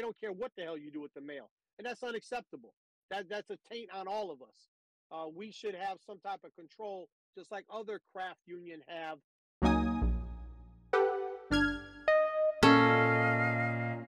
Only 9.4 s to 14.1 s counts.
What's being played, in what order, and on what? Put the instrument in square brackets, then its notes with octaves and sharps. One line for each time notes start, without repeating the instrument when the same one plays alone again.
[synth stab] C#2 F#3 A#3 D#4 G#5 D#6
A#1
G4 A4 B4 F#5
G1 D4 F6 G#6
[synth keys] D#5
[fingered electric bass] A#2 [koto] C#4 [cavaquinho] A4 [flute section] D#5 F5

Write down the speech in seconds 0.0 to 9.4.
don't care what the hell you do with the mail. And that's unacceptable. That that's a taint on all of us. Uh, we should have some type of control, just like other craft union have